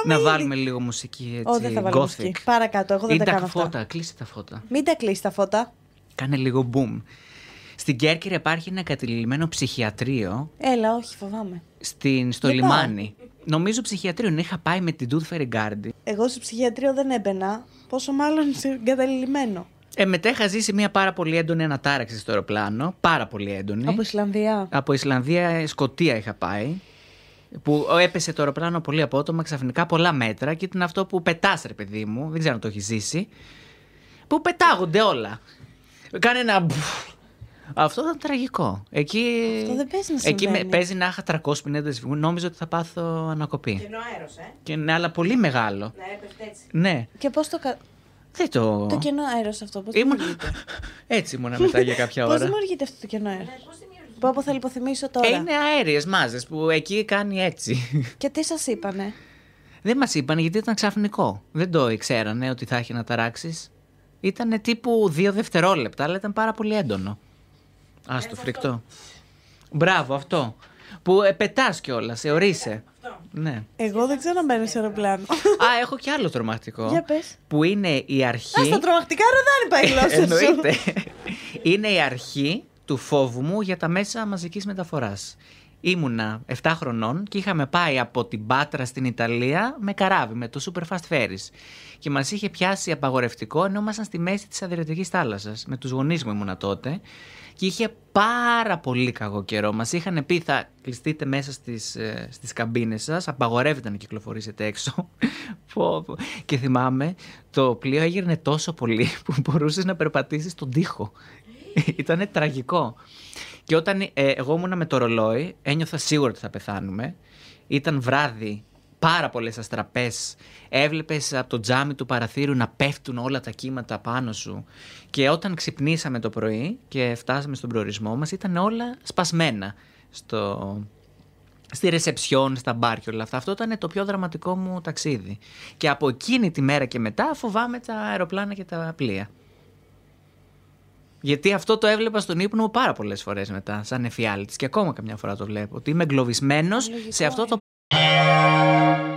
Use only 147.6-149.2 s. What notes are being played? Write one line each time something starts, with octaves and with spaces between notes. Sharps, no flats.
D#3 C#5 F5 G5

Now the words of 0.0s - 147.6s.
να ήδη. βάλουμε λίγο μουσική έτσι. Ω, δεν θα βάλω gothic. μουσική. Παρακάτω, εγώ δεν Ή τα τα κάνω αυτά. φώτα, κλείσε τα φώτα. Μην τα κλείσεις τα φώτα. Κάνε λίγο boom. Στην Κέρκυρα υπάρχει ένα κατηλημένο ψυχιατρίο Έλα, όχι, φοβάμαι. στην, στο Δεν λιμάνι. Νομίζω ψυχιατρίο. είναι. Είχα πάει με την Tooth Fairy Garden. Εγώ σε ψυχιατρίο δεν έμπαινα. Πόσο μάλλον σε εγκαταλειμμένο. Ε, μετά είχα ζήσει μια πάρα πολύ έντονη ανατάραξη στο αεροπλάνο. Πάρα πολύ έντονη. Από Ισλανδία. Από Ισλανδία, Σκοτία είχα πάει. Που έπεσε το αεροπλάνο πολύ απότομα, ξαφνικά πολλά μέτρα και ήταν αυτό που πετάς ρε παιδί μου, δεν ξέρω αν το έχεις ζήσει. Που πετάγονται όλα. Κάνε ένα. μπουφ. Αυτό ήταν τραγικό. Εκεί, Αυτό δεν παίζει να εκεί με, συμβαίνει. παίζει να είχα 350 σφυγμού. Νόμιζα ότι θα πάθω ανακοπή. Κενό αέρος, ε; Και, ναι, αλλά πολύ μεγάλο. Ναι, έπεφτε έτσι. Ναι. Και πώς το. Κα... Δεν το. Το κενό αέρος αυτό, πώς Ήμουν... δημιουργείται; Έτσι ήμουνα μετά για κάποια Πώς ώρα. δημιουργείται αυτό το κενό αέρος; Ναι, πώς δημιουργεί. Πω, πω θα λιποθυμίσω τώρα. Ε, είναι αέριες μάζες που εκεί κάνει έτσι. Και τι σας είπανε; Δεν μας είπαν γιατί ήταν ξαφνικό. Δεν το ήξερανε ότι θα έχει να ταράξεις. Ήταν τύπου δύο δευτερόλεπτα, αλλά ήταν πάρα πολύ έντονο. Α το φρικτό. Μπράβο, αυτό. Που ε, πετά κιόλας, σε ορίσε. Αυτό. Ναι. Εγώ δεν ξέρω να μπαίνω σε αεροπλάνο. Α, έχω κι άλλο τρομακτικό. Για πες. Που είναι η αρχή. Α, στα τρομακτικά ροδάνι πάει η γλώσσα σου. Εννοείται. είναι η αρχή του φόβου μου για τα μέσα μαζικής μεταφοράς. Ήμουνα 7 χρονών και είχαμε πάει από την Πάτρα στην Ιταλία με καράβι, με το Super Fast Ferries. Και μας είχε πιάσει απαγορευτικό ενώ ήμασταν στη μέση της Αδριατικής θάλασσας. Με τους γονείς μου ήμουνα τότε. Και είχε πάρα πολύ κακό καιρό. Μας είχαν πει θα κλειστείτε μέσα στις, ε, στις καμπίνες σας, απαγορεύεται να κυκλοφορήσετε έξω. Πω, πω. και θυμάμαι, το πλοίο έγειρνε τόσο πολύ που μπορούσες να περπατήσεις στον τοίχο. Ήτανε τραγικό. Και όταν ε, εγώ ήμουνα με το ρολόι, ένιωθα σίγουρα ότι θα πεθάνουμε. Ήταν βράδυ, πάρα πολλές αστραπές. Έβλεπες από το τζάμι του παραθύρου να πέφτουν όλα τα κύματα πάνω σου. Και όταν ξυπνήσαμε το πρωί και φτάσαμε στον προορισμό μας, ήταν όλα σπασμένα στο, στη ρεσεψιόν, στα μπαρ και όλα αυτά. Αυτό ήταν το πιο δραματικό μου ταξίδι. Και από εκείνη τη μέρα και μετά φοβάμαι τα αεροπλάνα και τα πλοία. Γιατί αυτό το έβλεπα στον ύπνο μου πάρα πολλές φορές μετά, σαν εφιάλτης. Και ακόμα καμιά φορά το βλέπω. Ότι είμαι εγκλωβισμένος Λογικό σε αυτό το είναι.